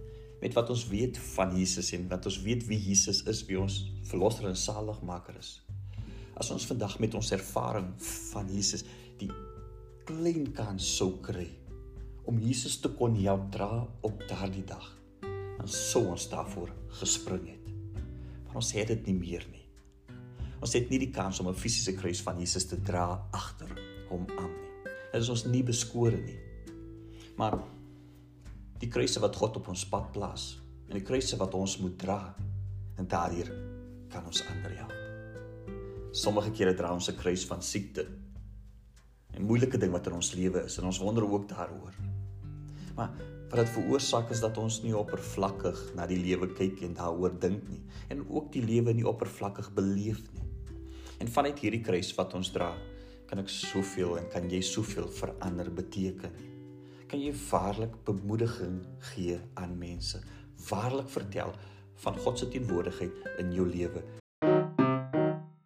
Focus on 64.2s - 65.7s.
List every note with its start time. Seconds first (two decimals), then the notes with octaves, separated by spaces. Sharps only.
64.42 D#3 F#3
64.79 C3
65.13 D#3 F#3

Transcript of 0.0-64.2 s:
met wat ons weet van Jesus en wat ons weet wie Jesus is, wie ons verlosser en saligmaker is. As ons vandag met ons ervaring van Jesus die klein kans sou kry om Jesus te kon help dra op daardie dag, dan sou ons daarvoor gespring het. Maar ons het dit nie meer nie. Ons het nie die kans om 'n fisiese kruis van Jesus te dra agter hom aan nie. Dit is ons nie beskore nie. Maar die kruise wat God op ons pad plaas en die kruise wat ons moet dra, en daardeur kan ons ander help. Sommige kere dra ons 'n kruis van siekte. 'n Moeilike ding wat in ons lewe is en ons wonder ook daaroor. Maar wat dit veroorsaak is dat ons nie oppervlakkig na die lewe kyk en daaroor dink nie en ook die lewe nie oppervlakkig beleef nie. En vanuit hierdie kruis wat ons dra, kan ek soveel en kan jy soveel verander beteken. Kan jy waarlik bemoediging gee aan mense, waarlik vertel van God se teenwoordigheid in jou lewe